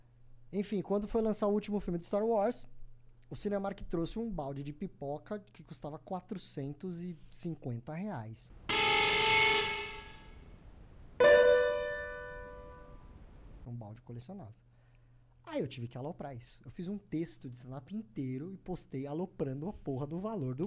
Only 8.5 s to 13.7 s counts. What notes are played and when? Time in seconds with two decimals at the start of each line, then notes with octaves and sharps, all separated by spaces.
8.70 G#4 A4
11.20 B4 D5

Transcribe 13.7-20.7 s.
Um balde colecionável. Aí eu tive que aloprar isso. Eu fiz um texto de stand-up inteiro e postei aloprando a porra do valor do